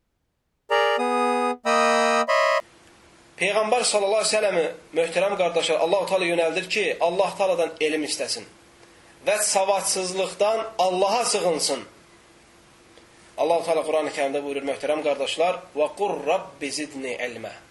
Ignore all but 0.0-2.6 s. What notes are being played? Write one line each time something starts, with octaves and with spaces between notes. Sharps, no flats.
G#4 A#4 D5 A#5
B3 G#4 D#6
A#3 D#5 G5 B5 D#6 E6
C#5 D#5 E5 B5 C6